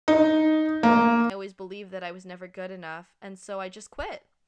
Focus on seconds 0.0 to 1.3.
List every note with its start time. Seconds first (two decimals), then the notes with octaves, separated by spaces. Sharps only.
0.08 D#4
0.83 A#3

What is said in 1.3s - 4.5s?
always believed that I was never good enough, and so I just quit.